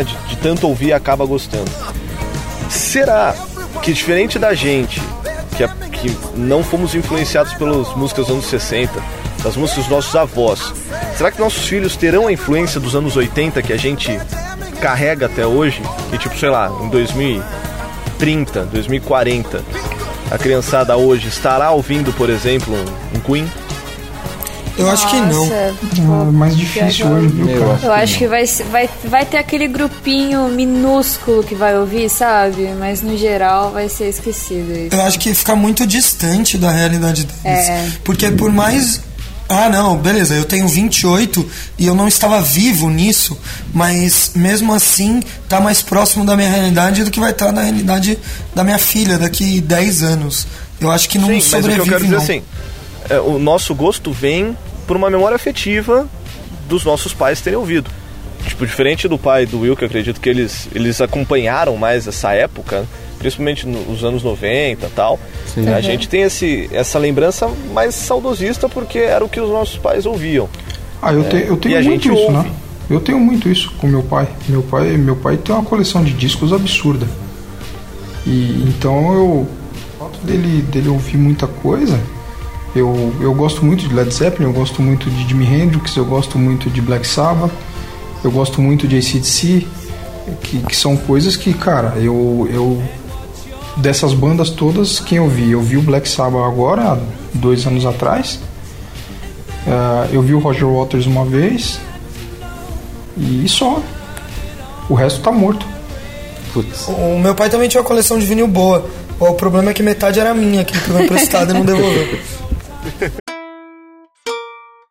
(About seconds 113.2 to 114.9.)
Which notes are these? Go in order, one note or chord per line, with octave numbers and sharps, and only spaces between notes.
E4
A#4 D6